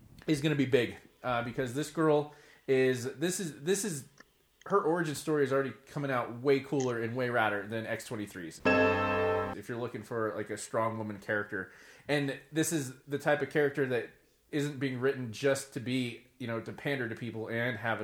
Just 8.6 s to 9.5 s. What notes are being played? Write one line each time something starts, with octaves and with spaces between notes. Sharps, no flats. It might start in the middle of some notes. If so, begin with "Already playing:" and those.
G2 C4 A4 D#5 G#6 E7